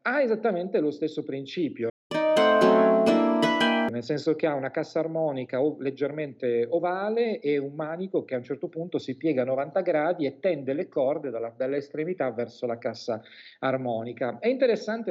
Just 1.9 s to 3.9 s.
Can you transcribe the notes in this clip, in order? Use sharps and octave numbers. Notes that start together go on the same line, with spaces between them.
D#4 D5
A3 C4 C5 F#5
F#3 A3 C4 C#4
A#3 D4 E4
B4 E5 B5
A#3 G5 G#5 B5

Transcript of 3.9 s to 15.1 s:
nel senso che ha una cassa armonica ov- leggermente ovale e un manico che a un certo punto si piega a 90 gradi e tende le corde dalla, dall'estremità verso la cassa armonica. È interessante